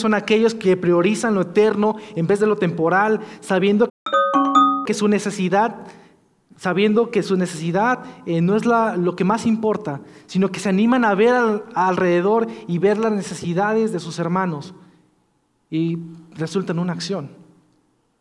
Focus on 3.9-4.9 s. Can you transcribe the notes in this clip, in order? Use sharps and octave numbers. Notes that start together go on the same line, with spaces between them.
E6
C#5 D#6
C#4 C#6
C#6
C#4 D#6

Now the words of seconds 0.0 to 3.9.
son aquellos que priorizan lo eterno en vez de lo temporal, sabiendo